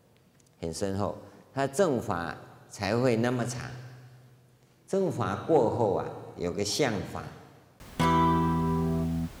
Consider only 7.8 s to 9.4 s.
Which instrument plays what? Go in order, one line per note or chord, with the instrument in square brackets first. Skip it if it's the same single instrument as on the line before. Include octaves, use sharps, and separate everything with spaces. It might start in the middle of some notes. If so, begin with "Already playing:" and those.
[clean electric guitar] E2 [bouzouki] E3 E4 G4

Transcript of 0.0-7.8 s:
很深厚，他正法。才会那么长。正法过后啊，有个相法，